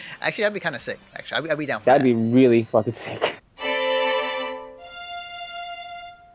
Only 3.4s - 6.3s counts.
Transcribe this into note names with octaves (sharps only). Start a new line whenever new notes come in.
C4 A4 D5 B5
F5